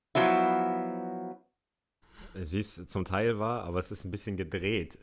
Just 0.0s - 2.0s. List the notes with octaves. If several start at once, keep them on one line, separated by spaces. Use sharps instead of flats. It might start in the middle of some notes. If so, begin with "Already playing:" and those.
F3 F#3 B3 E4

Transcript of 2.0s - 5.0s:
ist zum Teil wahr, aber es ist ein bisschen gedreht.